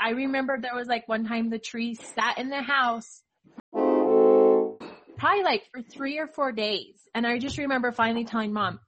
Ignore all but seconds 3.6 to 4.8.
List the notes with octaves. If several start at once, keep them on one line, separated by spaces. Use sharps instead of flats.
A3 C4 D#4 F4 F#4 G#4
G#2 C4 F#4 A4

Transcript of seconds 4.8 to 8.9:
probably like for three or four days. And I just remember finally telling mom,